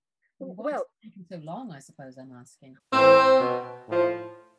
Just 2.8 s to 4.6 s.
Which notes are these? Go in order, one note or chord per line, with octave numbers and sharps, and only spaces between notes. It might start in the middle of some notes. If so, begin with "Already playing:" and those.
A2 E3 C4
B2
A2 F3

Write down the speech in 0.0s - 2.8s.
Why well, taking so long, I suppose I'm asking.